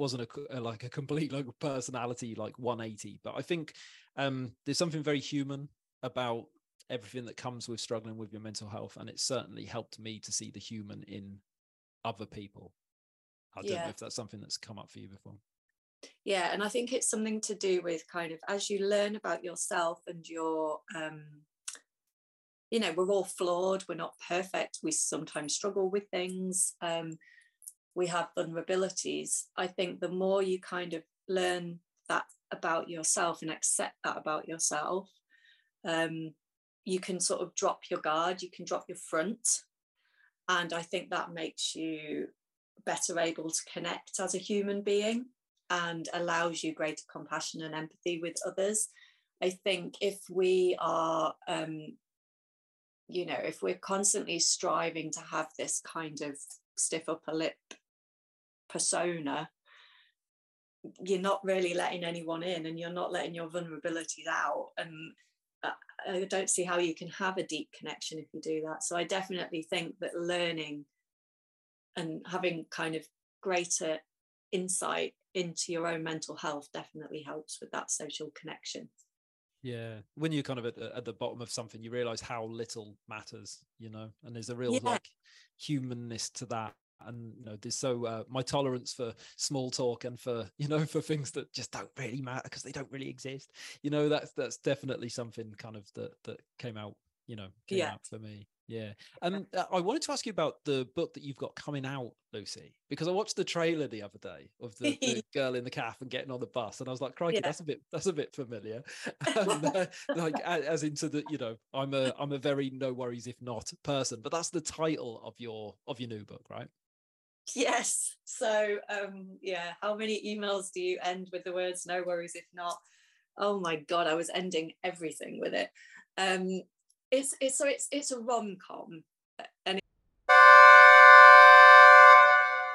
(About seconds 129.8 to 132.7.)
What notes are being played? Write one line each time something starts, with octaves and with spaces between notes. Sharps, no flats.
C5 D5 F#5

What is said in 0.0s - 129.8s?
wasn't a, a, like a complete like personality like 180. But I think um, there's something very human about everything that comes with struggling with your mental health, and it certainly helped me to see the human in other people. I don't yeah. know if that's something that's come up for you before. Yeah, and I think it's something to do with kind of as you learn about yourself and your um, you know we're all flawed we're not perfect we sometimes struggle with things um, we have vulnerabilities. I think the more you kind of learn that about yourself and accept that about yourself um, you can sort of drop your guard you can drop your front. And i think that makes you better able to connect as a human being and allows you greater compassion and empathy with others. I think if we are um, you know, if we're constantly striving to have this kind of stiff upper lip persona, you're not really letting anyone in and you're not letting your vulnerabilities out. And uh, I don't see how you can have a deep connection if you do that. So I definitely think that learning and having kind of greater insight into your own mental health definitely helps with that social connection. Yeah, when you're kind of at, at the bottom of something, you realize how little matters, you know, and there's a real yeah. like humanness to that. And you know, there's so uh, my tolerance for small talk and for you know for things that just don't really matter because they don't really exist. You know, that's that's definitely something kind of that that came out, you know, came yeah. out for me. Yeah. And uh, I wanted to ask you about the book that you've got coming out, Lucy, because I watched the trailer the other day of the, the girl in the calf and getting on the bus, and I was like, "Crikey, yeah. that's a bit that's a bit familiar." uh, like as into the, you know, I'm a I'm a very no worries if not person, but that's the title of your of your new book, right? Yes. So um yeah, how many emails do you end with the words "no worries if not"? Oh my god, I was ending everything with it. Um, it's it's so it's it's a rom-com and